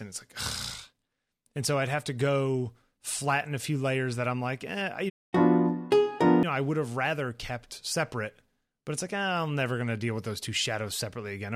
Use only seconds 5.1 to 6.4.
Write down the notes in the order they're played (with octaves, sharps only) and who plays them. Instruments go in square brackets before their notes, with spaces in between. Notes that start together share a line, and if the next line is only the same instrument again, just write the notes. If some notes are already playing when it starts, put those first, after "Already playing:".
[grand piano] F3 B3 D4 F4 [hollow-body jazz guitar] F#4
[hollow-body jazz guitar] G#4
[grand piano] F3 B3 D4 F4 [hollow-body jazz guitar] A#4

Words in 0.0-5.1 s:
And it's like, Ugh. and so I'd have to go flatten a few layers that I'm like, eh, you